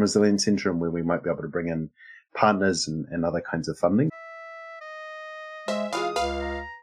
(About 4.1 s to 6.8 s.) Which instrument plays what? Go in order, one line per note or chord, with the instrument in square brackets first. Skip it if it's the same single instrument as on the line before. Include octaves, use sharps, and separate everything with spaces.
[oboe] E5
D#5
[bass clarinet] G#3 [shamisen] C5 [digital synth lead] E5
[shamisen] E3 F#3 G#3 [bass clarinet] F4 [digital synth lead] F5 [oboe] D#6
[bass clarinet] C#2 [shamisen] B4 [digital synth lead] F5
[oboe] A#5